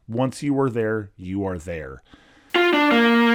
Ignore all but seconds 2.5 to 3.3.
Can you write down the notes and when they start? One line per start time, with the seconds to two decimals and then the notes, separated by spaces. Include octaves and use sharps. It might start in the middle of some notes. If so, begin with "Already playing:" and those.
2.56 F4
2.73 D4
2.92 A#3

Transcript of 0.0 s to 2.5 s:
Once you are there, you are there.